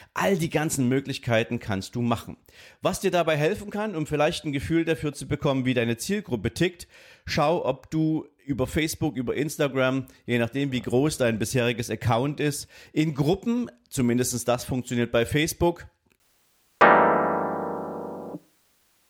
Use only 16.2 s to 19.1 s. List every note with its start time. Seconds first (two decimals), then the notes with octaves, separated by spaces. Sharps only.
16.81 F#2 E3 G3 A3 A#3 D#4